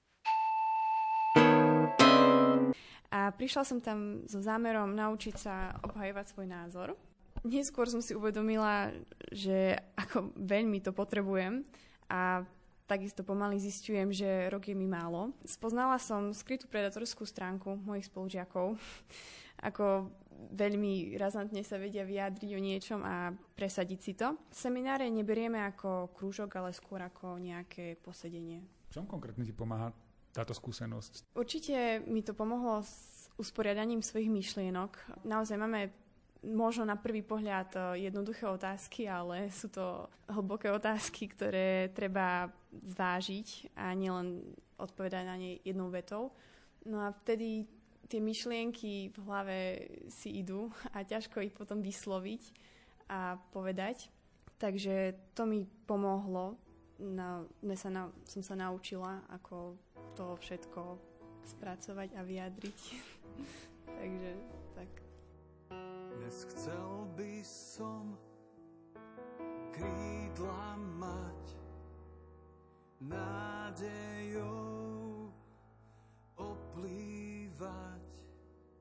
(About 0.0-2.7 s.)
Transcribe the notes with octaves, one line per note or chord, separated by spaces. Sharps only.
A5
D#3 B3 E4 C5 C#5
C#3 B3 C4 D4 C5 D#5 E5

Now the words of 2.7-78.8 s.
A prišla som tam so zámerom naučiť sa obhajovať svoj názor. Neskôr som si uvedomila, že ako veľmi to potrebujem a takisto pomaly zistujem, že rok je mi málo. Spoznala som skrytú predatorskú stránku mojich spolužiakov, ako veľmi razantne sa vedia vyjadriť o niečom a presadiť si to. Semináre neberieme ako krúžok, ale skôr ako nejaké posedenie. V čom konkrétne ti pomáha táto skúsenosť? Určite mi to pomohlo s usporiadaním svojich myšlienok. Naozaj máme možno na prvý pohľad jednoduché otázky, ale sú to hlboké otázky, ktoré treba zvážiť a nielen odpovedať na ne jednou vetou. No a vtedy tie myšlienky v hlave si idú a ťažko ich potom vysloviť a povedať. Takže to mi pomohlo na, sa na, som sa naučila, ako to všetko spracovať a vyjadriť. Takže tak. Dnes chcel by som krídla mať nádejou oplývať